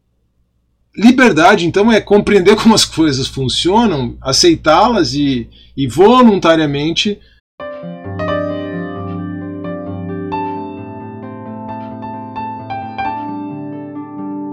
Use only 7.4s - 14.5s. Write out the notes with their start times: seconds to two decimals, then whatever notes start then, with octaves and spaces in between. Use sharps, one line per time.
7.60 C4 D5
7.82 F3
8.04 G2
8.19 D#5
8.28 G4 D5
8.50 C4
8.73 F3
8.95 G2
9.18 G4
9.41 C4
9.64 F3 D5
9.86 G2
10.09 G4
10.32 C4 A5
10.55 A3
10.77 A2
11.00 A2
11.23 C4
11.45 A3
11.68 A2 A5
11.91 A2
12.02 A5
12.13 C4
12.36 A3 A5
12.59 A2
12.70 G5
12.82 A2
12.98 G5
13.04 D4 A5
13.28 G3
13.50 D3
13.72 A4
13.95 D4
14.18 G3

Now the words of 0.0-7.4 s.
liberdade, então, é compreender como as coisas funcionam, aceitá-las e, e voluntariamente